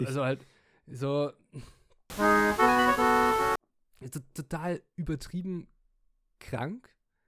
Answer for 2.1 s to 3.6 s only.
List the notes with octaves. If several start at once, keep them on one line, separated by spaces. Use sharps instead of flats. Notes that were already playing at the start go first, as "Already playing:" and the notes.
G#3 D#4 G#4
B3 F#4 A4
G#5
B5
C#5
B3 F#4 A4
C#4 F#4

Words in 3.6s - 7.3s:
total übertrieben krank